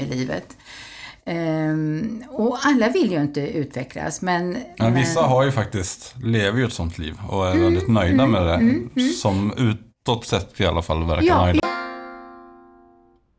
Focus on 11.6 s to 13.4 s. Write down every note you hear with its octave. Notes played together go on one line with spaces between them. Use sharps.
A#3 C4 F4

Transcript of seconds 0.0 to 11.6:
i livet? Ehm, och alla vill ju inte utvecklas, men... Men vissa men- har ju faktiskt, lever ju ett sånt liv och är Mm, väldigt nöjda med det. Som utåt sett i alla fall verkar Ja, nöjda.